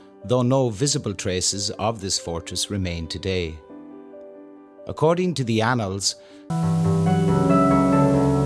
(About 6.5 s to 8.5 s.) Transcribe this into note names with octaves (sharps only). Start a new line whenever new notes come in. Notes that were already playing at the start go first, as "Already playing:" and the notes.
Already playing: E3 F#5
G2
G2
F#3 F#5
C#2
F#3 E5
C#2 C#5
D3 A4
D2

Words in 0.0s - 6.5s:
though no visible traces of this fortress remain today. According to the annals,